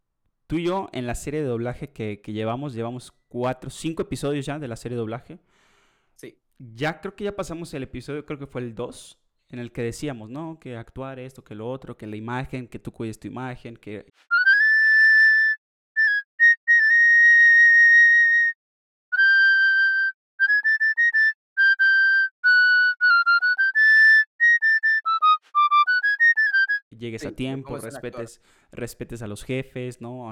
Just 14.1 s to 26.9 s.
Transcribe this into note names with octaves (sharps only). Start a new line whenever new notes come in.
F6
F#6
G6
G#6
A6
A6
G#6
A#6
A#6
A6
A#6
F#6
G6
G6
G#6
A6
A6
A#6
A6
G6
G6
F#6
F#6
F6
F6
F#6
G6
A6
A#6
A6
A6
E6
D#6
D6
D6
F#6
G#6
A#6
A6
G#6
G6
G#6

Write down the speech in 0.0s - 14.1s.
Tú y yo en la serie de doblaje que, que llevamos, llevamos cuatro, cinco episodios ya de la serie de doblaje. Ya creo que ya pasamos el episodio, creo que fue el 2, en el que decíamos, ¿no? Que actuar esto, que lo otro, que la imagen, que tú cuides tu imagen, que